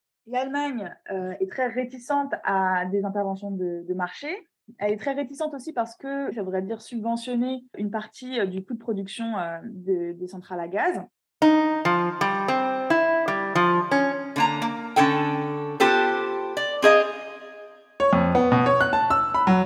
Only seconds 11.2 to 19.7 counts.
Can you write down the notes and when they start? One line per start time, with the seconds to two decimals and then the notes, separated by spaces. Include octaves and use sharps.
11.42 D#4
11.85 F3
12.21 G3
12.48 C4
12.90 E4
13.28 G3
13.55 F3
13.91 C#4
14.36 D3 A#3 A#5
14.62 A#3
14.96 D3 C#4 A4 G5
15.80 B3 F4 G4 A4 C5
16.57 D5
16.82 C4 G#4 D#5 F5
18.00 C#5
18.13 F2
18.35 B3
18.52 B2
18.66 C#5
18.81 F#6
18.93 A5
19.10 E6
19.34 B5
19.47 F#3